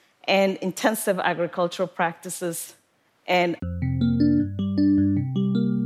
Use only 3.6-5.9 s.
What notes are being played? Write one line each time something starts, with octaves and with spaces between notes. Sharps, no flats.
F2
C3
A#3
D4
G2
G3
D4
G2
C3
G3
A#3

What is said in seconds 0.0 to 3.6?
and intensive agricultural practices and